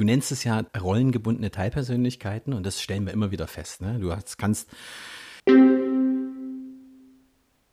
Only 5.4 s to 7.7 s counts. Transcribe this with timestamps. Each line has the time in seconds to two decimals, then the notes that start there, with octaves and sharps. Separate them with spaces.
5.47 C4 G4